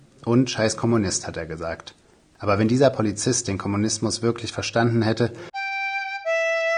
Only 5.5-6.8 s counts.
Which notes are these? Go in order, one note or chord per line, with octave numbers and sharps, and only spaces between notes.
G5
E5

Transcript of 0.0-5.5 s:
Und scheiß Kommunist, hat er gesagt. Aber wenn dieser Polizist den Kommunismus wirklich verstanden hätte,